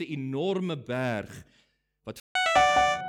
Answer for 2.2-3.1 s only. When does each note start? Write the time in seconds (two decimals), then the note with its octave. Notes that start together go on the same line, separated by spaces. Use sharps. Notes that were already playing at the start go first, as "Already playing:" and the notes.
2.35 F#5
2.46 E5
2.55 D5 F#5
2.76 F#5